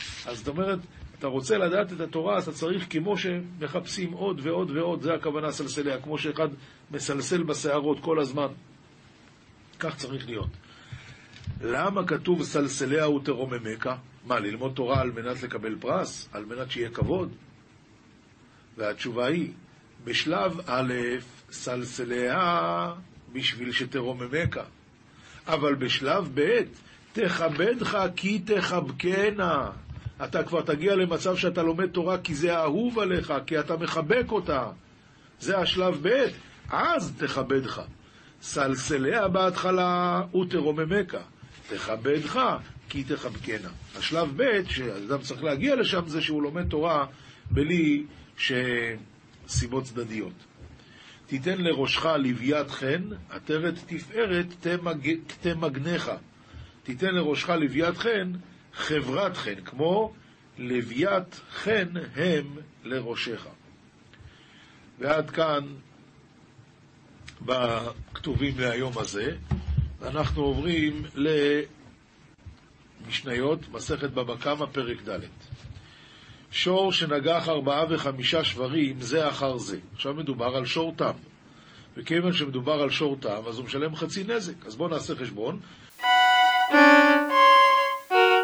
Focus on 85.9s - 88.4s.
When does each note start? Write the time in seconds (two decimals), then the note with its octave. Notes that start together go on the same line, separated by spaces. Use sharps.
86.01 F#5 B5
86.71 C#4 D4
87.31 C#5 C6
88.11 F#4 A#4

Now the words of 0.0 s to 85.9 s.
אז זאת אומרת, אתה רוצה לדעת את התורה, אתה צריך כמו שמחפשים עוד ועוד ועוד, זה הכוונה סלסליה, כמו שאחד מסלסל בשערות כל הזמן. כך צריך להיות. למה כתוב סלסליה ותרוממך? מה, ללמוד תורה על מנת לקבל פרס? על מנת שיהיה כבוד? והתשובה היא, בשלב א', סלסליה בשביל שתרוממך, אבל בשלב ב', תכבדך כי תחבקנה. אתה כבר תגיע למצב שאתה לומד תורה כי זה אהוב עליך, כי אתה מחבק אותה. זה השלב ב', אז תכבדך. סלסליה בהתחלה ותרוממך, תכבדך כי תחבקנה. השלב ב', שאדם צריך להגיע לשם, זה שהוא לומד תורה בלי סיבות צדדיות. תיתן לראשך לוויית חן, עטרת תפארת תמגנך. תיתן לראשך לוויית חן, חברת חן, כמו לוויית חן הם לראשך. ועד כאן בכתובים להיום הזה, אנחנו עוברים למשניות, מסכת בבא קמא, פרק ד'. שור שנגח ארבעה וחמישה שברים זה אחר זה. עכשיו מדובר על שור תם. וכיוון שמדובר על שור תם, אז הוא משלם חצי נזק. אז בואו נעשה חשבון.